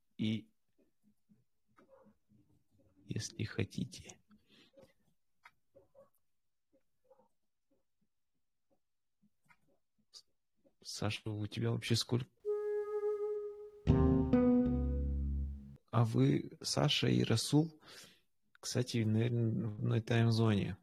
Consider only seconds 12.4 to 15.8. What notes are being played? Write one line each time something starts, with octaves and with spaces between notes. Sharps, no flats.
G#4
D1 D#2 C3
B3
C#2